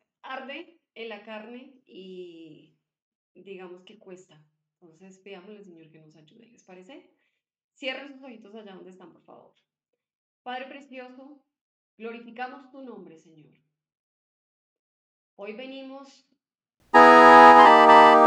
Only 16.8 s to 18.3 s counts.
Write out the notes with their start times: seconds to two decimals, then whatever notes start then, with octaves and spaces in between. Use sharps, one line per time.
16.94 B3 E4 G#4 G#5 A#5
17.59 C6
17.64 A#3 D#4 G4 A5 B5
17.88 A5 B5